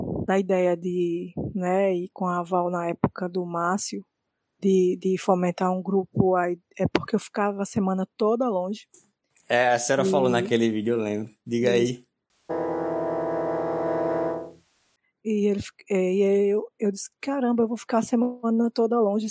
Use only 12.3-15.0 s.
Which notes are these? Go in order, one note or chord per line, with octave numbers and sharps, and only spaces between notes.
F2 B2 D#3 E3